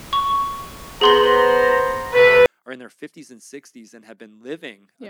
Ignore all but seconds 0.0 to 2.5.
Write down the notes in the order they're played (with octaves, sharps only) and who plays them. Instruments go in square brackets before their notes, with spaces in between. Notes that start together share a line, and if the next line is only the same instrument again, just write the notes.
[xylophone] C#6
[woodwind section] B3 C5 A#5 [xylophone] G#4 C6 F#7
[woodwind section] C3 A3 [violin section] B4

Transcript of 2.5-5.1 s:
are in their 50s and 60s and have been living yeah.